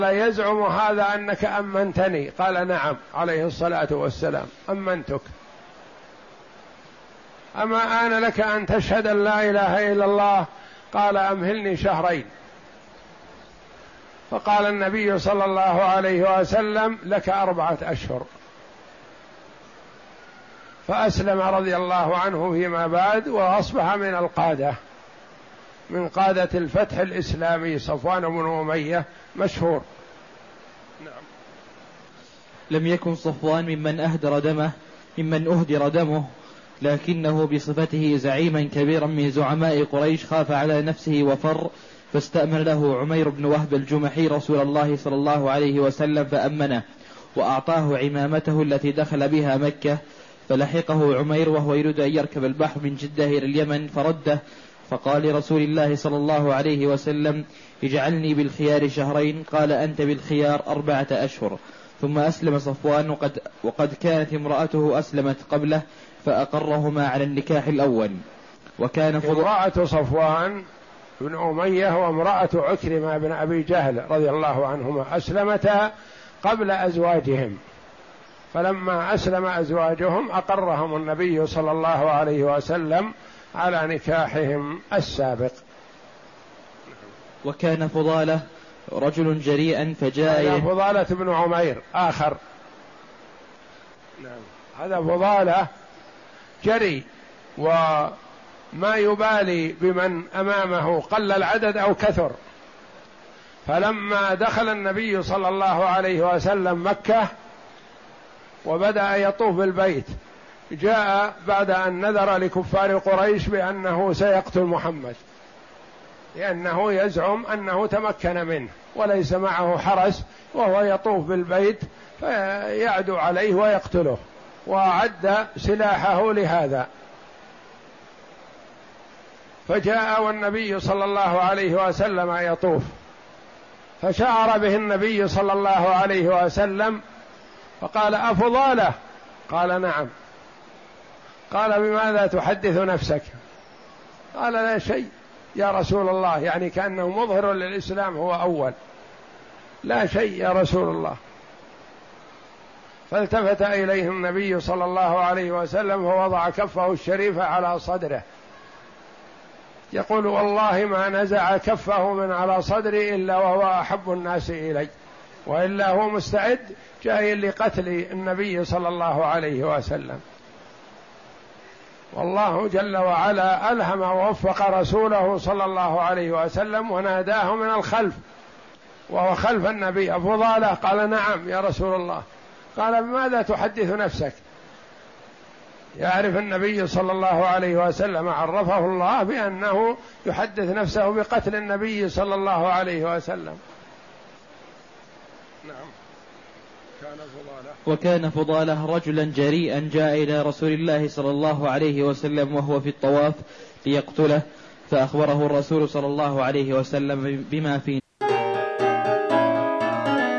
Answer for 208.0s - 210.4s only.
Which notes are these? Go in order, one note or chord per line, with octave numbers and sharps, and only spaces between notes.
G#4
A#2 G4 A#4
G#3
A#2 D#4 G4
G#3
A#2 C#4 E4
G#3
A#2 E4
D#4
G#3 C#4
B3 D#4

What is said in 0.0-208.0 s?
يزعم هذا أنك أمنتني. قال نعم عليه الصلاة والسلام. أمنتك. أما آن لك أن تشهد أن لا إله إلا الله؟ قال أمهلني شهرين. فقال النبي صلى الله عليه وسلم لك أربعة أشهر. فأسلم رضي الله عنه فيما بعد وأصبح من القادة. من قادة الفتح الإسلامي صفوان بن أمية مشهور. نعم. لم يكن صفوان ممن أهدر دمه ممن أهدر دمه لكنه بصفته زعيما كبيرا من زعماء قريش خاف على نفسه وفر فاستأمن له عمير بن وهب الجمحي رسول الله صلى الله عليه وسلم فأمنه وأعطاه عمامته التي دخل بها مكة فلحقه عمير وهو يريد أن يركب البحر من جدة إلى اليمن فرده فقال لرسول الله صلى الله عليه وسلم اجعلني بالخيار شهرين قال أنت بالخيار أربعة أشهر. ثم أسلم صفوان وقد, وقد كانت امرأته أسلمت قبله فأقرهما على النكاح الأول. وكان امرأة صفوان بن أمية وامرأة عكرمة بن أبي جهل رضي الله عنهما أسلمتا قبل أزواجهم. فلما أسلم أزواجهم أقرهم النبي صلى الله عليه وسلم على نكاحهم السابق. وكان فضالة رجل جريئا فجاء فضالة بن عمير آخر. نعم. هذا فضالة جري و ما يبالي بمن أمامه قل العدد أو كثر. فلما دخل النبي صلى الله عليه وسلم مكة وبدأ يطوف بالبيت جاء بعد أن نذر لكفار قريش بأنه سيقتل محمد. لأنه يزعم أنه تمكن منه وليس معه حرس وهو يطوف بالبيت فيعدو عليه ويقتله وأعد سلاحه لهذا. فجاء والنبي صلى الله عليه وسلم يطوف. فشعر به النبي صلى الله عليه وسلم فقال أفضاله؟ قال نعم. قال بماذا تحدث نفسك? قال لا شيء. يا رسول الله. يعني كأنه مظهر للإسلام هو أول. لا شيء يا رسول الله. فالتفت إليه النبي صلى الله عليه وسلم ووضع كفه الشريفة على صدره. يقول والله ما نزع كفه من على صدري إلا وهو أحب الناس إلي. وإلا هو مستعد جاي لقتل النبي صلى الله عليه وسلم. والله جل وعلا ألهم ووفق رسوله صلى الله عليه وسلم وناداه من الخلف وهو خلف النبي أفضاله قال نعم يا رسول الله. قال بماذا تحدث نفسك؟ يعرف النبي صلى الله عليه وسلم عرفه الله بأنه يحدث نفسه بقتل النبي صلى الله عليه وسلم. نعم. كان فضالة. وكان فضالة رجلا جريئا جاء إلى رسول الله صلى الله عليه وسلم وهو في الطواف ليقتله فأخبره الرسول صلى الله عليه وسلم بما في